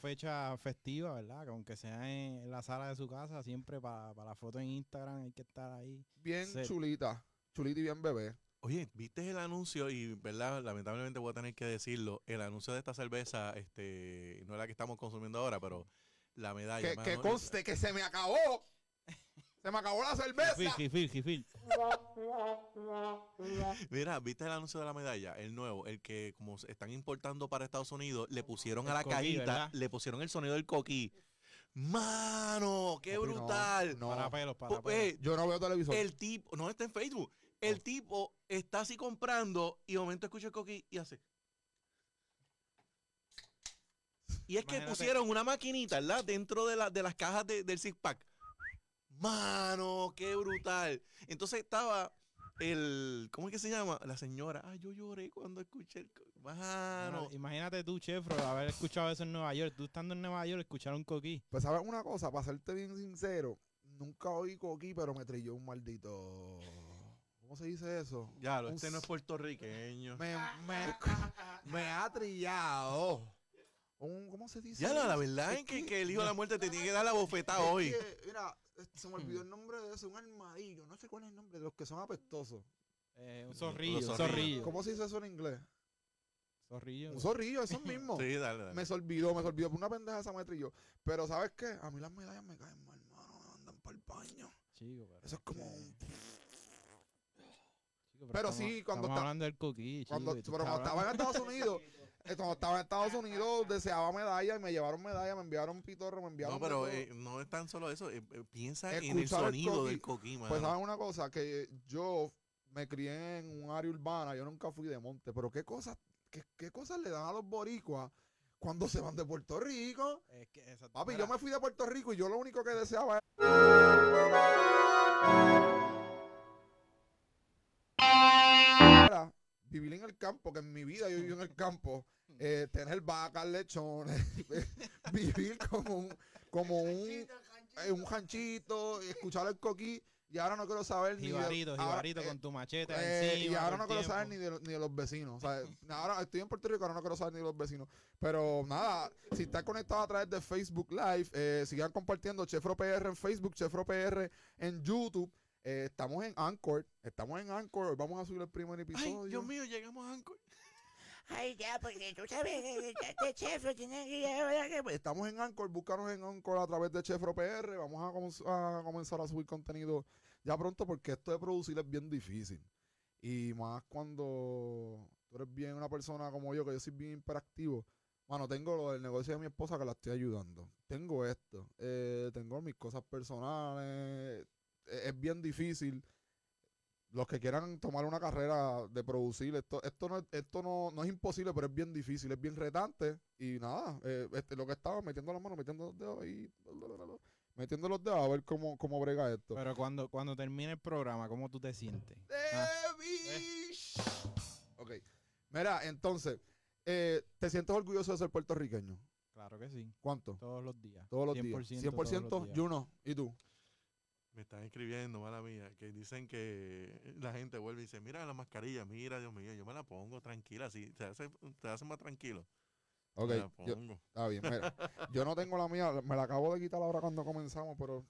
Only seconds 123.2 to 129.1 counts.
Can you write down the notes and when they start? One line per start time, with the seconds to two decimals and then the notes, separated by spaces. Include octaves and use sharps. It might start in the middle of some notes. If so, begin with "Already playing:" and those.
123.40 F2 C#3 G#4 A#4 E6
124.13 D5 B5
124.32 G#4 B4 C#5 F#5 C#6
124.55 F4 F#4 B4 D#6 F#6
125.23 A2 C3 F#3 E4 C#5 C#6
127.99 G5 C6
128.80 E2 D4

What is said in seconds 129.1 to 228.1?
era vivir en el campo, que en mi vida yo viví en el campo, eh, tener vacas, lechones, vivir como un, como un, eh, un ranchito, escuchar el coquí, y ahora no quiero saber ni de- Jibarito, ahora, jibarito eh, con tu machete eh, encima. y ahora no quiero saber ni de, ni de los vecinos. O sea, ahora estoy en Puerto Rico, ahora no quiero saber ni de los vecinos. Pero nada, si estás conectado a través de Facebook Live, eh, sigan compartiendo Chefro PR en Facebook, Chefro PR en YouTube. Eh, estamos en Anchor, estamos en Anchor. Hoy Vamos a subir el primer Ay, episodio. Dios mío, llegamos a Anchor. Ay, ya, porque tú sabes que este chef tiene que que... Pues, Estamos en Anchor, búscanos en Anchor a través de Chefro PR. Vamos a, a comenzar a subir contenido ya pronto porque esto de producir es bien difícil. Y más cuando tú eres bien una persona como yo, que yo soy bien hiperactivo. Bueno, tengo lo del negocio de mi esposa que la estoy ayudando. Tengo esto. eh, tengo mis cosas personales. eh, es bien difícil. Los que quieran tomar una carrera de producir, esto, esto, no, es- esto no, no es imposible, pero es bien difícil, es bien retante. Y nada, eh, este, lo que estaba metiendo las manos, metiendo los dedos ahí, metiendo los dedos a ver cómo, cómo brega esto. Pero cuando, cuando termine el programa, ¿cómo tú te sientes? Ah. Ok. Mira, entonces, eh, ¿te sientes orgulloso de ser puertorriqueño? Claro que sí. ¿Cuánto? Todos los días. Todos los días. 100%, 100%, todos los días. yo no. ¿Y tú? Me están escribiendo, mala mía, que dicen que la gente vuelve y dice, mira la mascarilla, mira, Dios mío, yo me la pongo tranquila, así, te hace, te hace más tranquilo. Ok, Me la yo, está bien. Mira, yo no tengo la mía, me la acabo de quitar ahora cuando comenzamos, pero